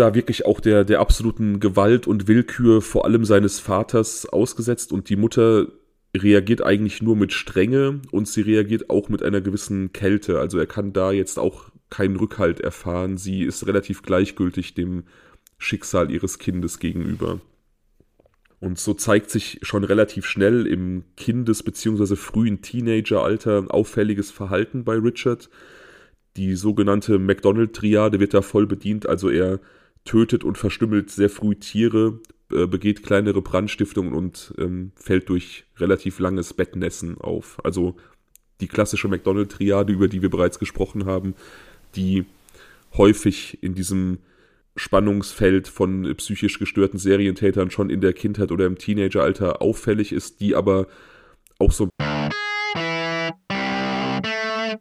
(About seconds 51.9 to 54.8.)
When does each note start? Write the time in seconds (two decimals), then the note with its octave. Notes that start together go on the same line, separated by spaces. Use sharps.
52.00 D2
52.31 G#4
52.76 E3 E4
53.50 C2 G3
54.24 A3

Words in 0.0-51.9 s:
da wirklich auch der, der absoluten Gewalt und Willkür vor allem seines Vaters ausgesetzt und die Mutter reagiert eigentlich nur mit Strenge und sie reagiert auch mit einer gewissen Kälte. Also er kann da jetzt auch keinen Rückhalt erfahren. Sie ist relativ gleichgültig dem Schicksal ihres Kindes gegenüber. Und so zeigt sich schon relativ schnell im Kindes- bzw. frühen Teenageralter auffälliges Verhalten bei Richard. Die sogenannte McDonald-Triade wird da voll bedient, also er tötet und verstümmelt sehr früh Tiere, äh, begeht kleinere Brandstiftungen und ähm, fällt durch relativ langes Bettnässen auf. Also die klassische McDonald-Triade, über die wir bereits gesprochen haben, die häufig in diesem Spannungsfeld von psychisch gestörten Serientätern schon in der Kindheit oder im Teenageralter auffällig ist, die aber auch so ein